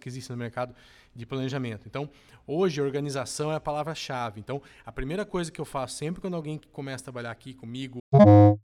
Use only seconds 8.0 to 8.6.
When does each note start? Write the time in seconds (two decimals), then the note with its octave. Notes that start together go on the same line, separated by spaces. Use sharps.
8.14 C#3
8.19 G#3
8.25 G#2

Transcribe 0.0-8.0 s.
que existem no mercado de planejamento. Então, hoje, organização é a palavra-chave. Então, a primeira coisa que eu faço sempre quando alguém começa a trabalhar aqui comigo